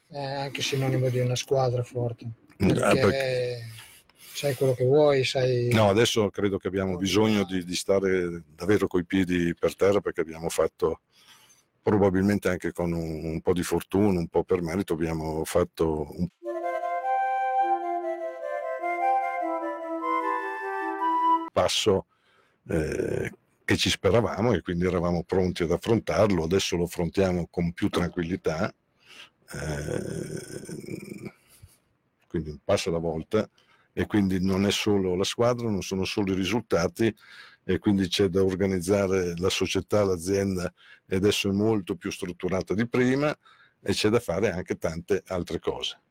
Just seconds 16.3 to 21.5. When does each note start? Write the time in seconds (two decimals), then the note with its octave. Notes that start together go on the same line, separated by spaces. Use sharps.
16.40 F4 D5
16.53 E5
16.60 C5 F5
16.71 E5
16.80 C5 F5
17.01 C5 G5
17.20 C5
17.40 C5
17.60 F4
17.80 F4 F5
18.01 F4 E5
18.20 C5 E5
18.40 C5 D5
18.51 F5
18.60 C5 E5
18.80 F4 F5
19.00 C5 G5
19.20 C5 F5
19.40 E4 E5
19.60 E4 D5
19.79 E4 E5
20.00 B4 C6
20.19 G4 A5
20.40 G4
20.60 G4
20.79 E4
20.99 E4 B5
21.19 E4